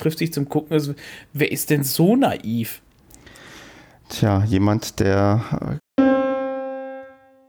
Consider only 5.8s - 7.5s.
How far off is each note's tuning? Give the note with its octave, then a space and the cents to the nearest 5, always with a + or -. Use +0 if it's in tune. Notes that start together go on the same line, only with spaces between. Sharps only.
C4 +25